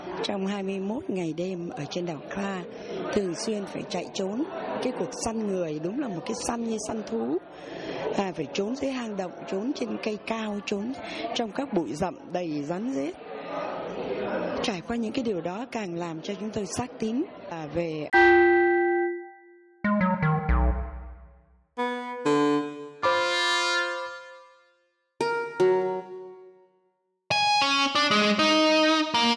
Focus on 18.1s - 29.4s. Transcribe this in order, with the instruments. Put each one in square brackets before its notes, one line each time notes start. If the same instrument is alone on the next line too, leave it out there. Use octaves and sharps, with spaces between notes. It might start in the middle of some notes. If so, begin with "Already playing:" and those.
[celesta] F4 G5 G6 B6
[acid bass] G#3
F#3
D#3
B1
[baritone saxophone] B3
D3
[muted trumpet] F4 [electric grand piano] C5 B5 D6
[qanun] A#4
F#3
[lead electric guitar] G#5
C#4
D4
G#3
D#4
A#3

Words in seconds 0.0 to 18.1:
trong 21 ngày đêm ở trên đảo Kra thường xuyên phải chạy trốn. Cái cuộc săn người đúng là một cái săn như săn thú. À, phải trốn dưới hang động trốn trên cây cao trốn trong các bụi rậm đầy rắn rết trải qua những cái điều đó càng làm cho chúng tôi xác tín à, về